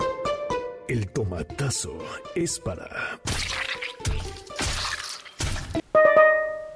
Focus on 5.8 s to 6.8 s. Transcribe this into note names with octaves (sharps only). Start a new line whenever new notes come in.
D#5
D5
D#5